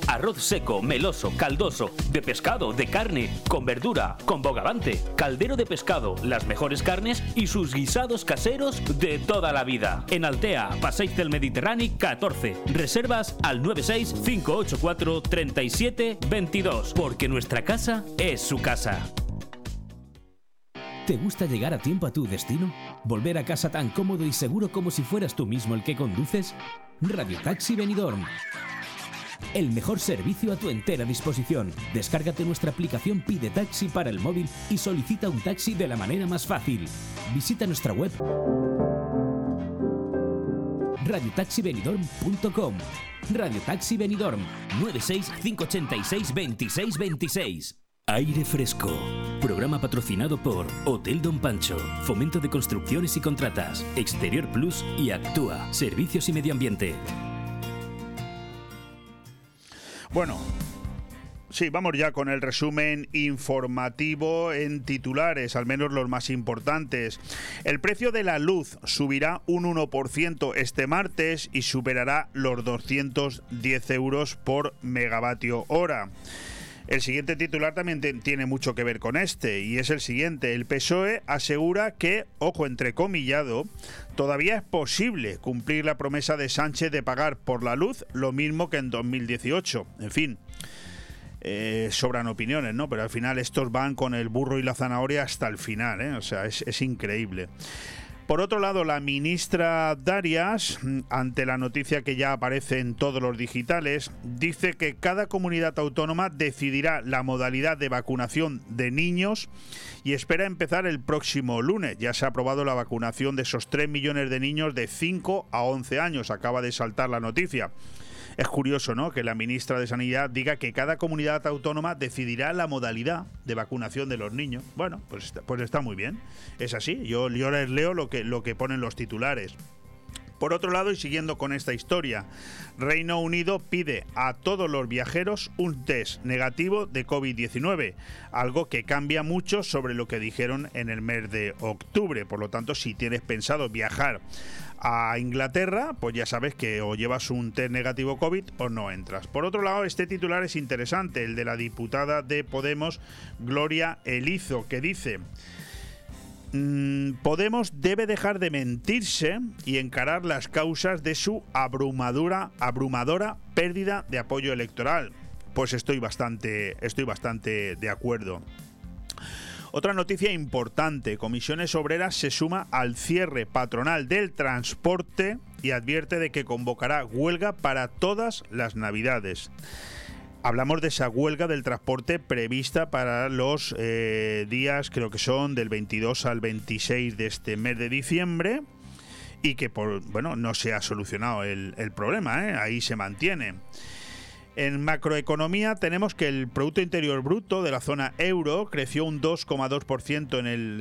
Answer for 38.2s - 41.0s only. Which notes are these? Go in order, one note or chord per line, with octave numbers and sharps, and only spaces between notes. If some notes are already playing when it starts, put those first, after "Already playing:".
Already playing: D2 G4 C5
A4 D5
C3 A3 C4 G4 C5
G4 C5
D2 A4 D5
C3 A3 C4
F2
D3 G3 C4
F2 G4 C5
D3 G3 C4
G4 C5